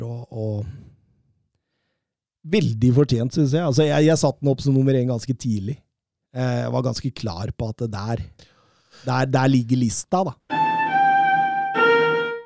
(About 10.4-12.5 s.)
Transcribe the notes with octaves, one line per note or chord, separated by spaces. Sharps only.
A5
G5
A#4